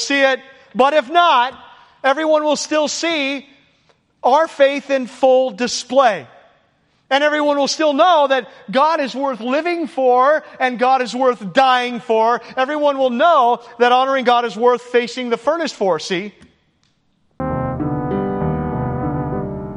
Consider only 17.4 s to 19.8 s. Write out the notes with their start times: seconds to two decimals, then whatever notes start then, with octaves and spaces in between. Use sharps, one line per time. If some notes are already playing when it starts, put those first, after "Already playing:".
Already playing: D#2 G3 C4
17.50 F1
17.80 D3 B3
18.11 G3
18.41 D#2
18.72 F1
19.03 D3
19.32 G3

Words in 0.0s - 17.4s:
see it. But if not, everyone will still see our faith in full display. And everyone will still know that God is worth living for and God is worth dying for. Everyone will know that honoring God is worth facing the furnace for, see?